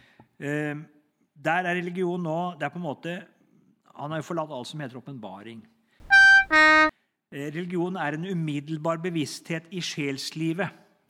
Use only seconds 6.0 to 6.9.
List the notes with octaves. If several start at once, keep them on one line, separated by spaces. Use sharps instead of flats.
G5
D#4